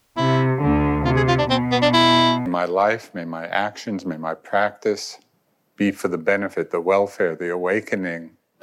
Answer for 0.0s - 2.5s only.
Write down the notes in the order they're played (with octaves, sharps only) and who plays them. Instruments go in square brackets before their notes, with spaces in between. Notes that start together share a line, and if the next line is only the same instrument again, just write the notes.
[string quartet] C3 [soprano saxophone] E4
[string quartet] D2 D3
[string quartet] C3 [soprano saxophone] F4
[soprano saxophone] G#4
F4
D4
[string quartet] B2 [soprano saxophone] C4
[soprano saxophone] B3
D4
E4